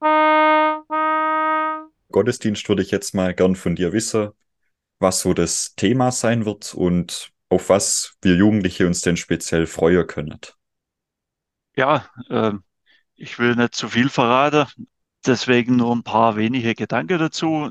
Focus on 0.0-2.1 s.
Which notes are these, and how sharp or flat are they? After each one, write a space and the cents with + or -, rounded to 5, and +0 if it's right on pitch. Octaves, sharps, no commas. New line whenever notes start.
D#4 -15
D#4 +10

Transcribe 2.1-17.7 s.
Gottesdienst würde ich jetzt mal gern von dir wissen, was so das Thema sein wird und auf was wir Jugendliche uns denn speziell freuen können. Ja, äh, ich will nicht zu viel verraten, deswegen nur ein paar wenige Gedanken dazu.